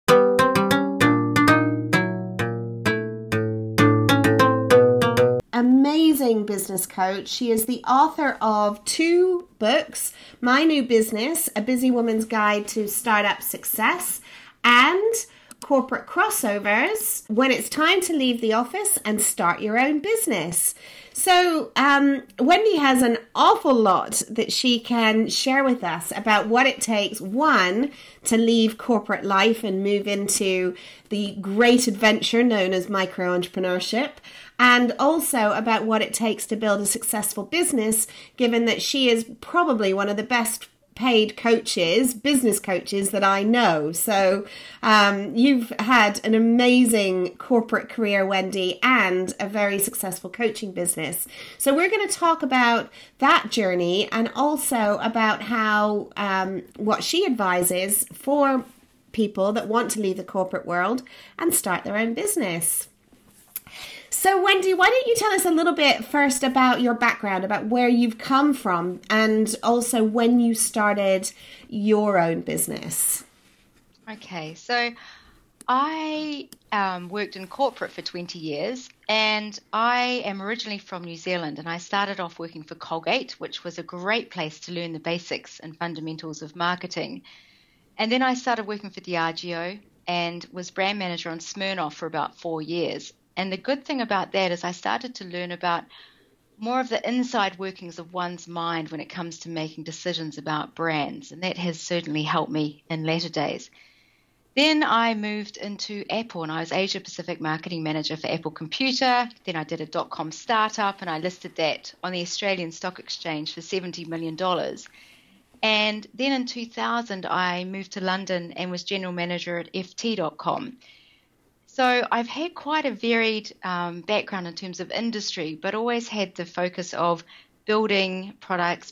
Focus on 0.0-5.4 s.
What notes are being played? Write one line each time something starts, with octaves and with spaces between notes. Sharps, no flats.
G3 B3
C4
G3
C#4
A#2 D4
D4
A#2 D#4
F#3 E4
A#2
A3 E4
A2
A2 D4
C#4
A2
C4
B2 B3
A#3
B2